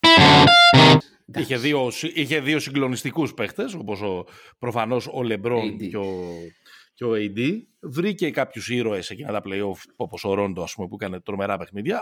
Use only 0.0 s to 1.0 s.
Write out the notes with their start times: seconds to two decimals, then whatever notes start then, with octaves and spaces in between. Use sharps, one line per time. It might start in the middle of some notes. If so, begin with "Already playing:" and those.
0.04 E4
0.17 F#2 D3
0.47 F5
0.74 C3 D#3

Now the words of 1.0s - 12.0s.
Είχε δύο, είχε δύο συγκλονιστικούς παίχτες, όπως ο, προφανώς ο Λεμπρόν και ο, και ο AD. Βρήκε κάποιους ήρωες εκείνα τα play-off, όπως ο Ρόντο, ας πούμε, που έκανε τρομερά παιχνίδια,